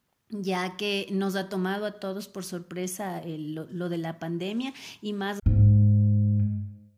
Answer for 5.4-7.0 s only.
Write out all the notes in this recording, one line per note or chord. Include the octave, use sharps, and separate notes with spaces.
G#2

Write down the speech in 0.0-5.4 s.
ya que nos ha tomado a todos por sorpresa lo, de la pandemia y más